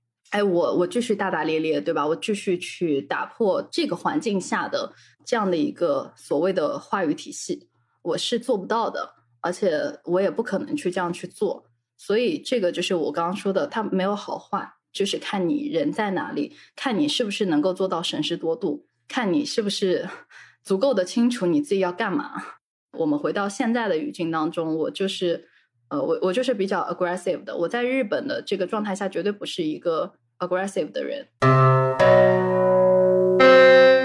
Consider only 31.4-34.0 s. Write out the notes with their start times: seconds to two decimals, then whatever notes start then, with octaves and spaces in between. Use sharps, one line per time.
31.42 C3
32.00 B2 F#3
33.40 C4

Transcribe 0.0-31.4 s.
哎，我我继续大大咧咧，对吧？我继续去打破这个环境下的这样的一个所谓的话语体系，我是做不到的。而且我也不可能去这样去做，所以这个就是我刚刚说的，它没有好坏，就是看你人在哪里，看你是不是能够做到审时度度，看你是不是足够的清楚你自己要干嘛。我们回到现在的语境当中，我就是 呃，我我就是比较 aggressive 的。我在日本的这个状态下，绝对不是一个 aggressive 的人。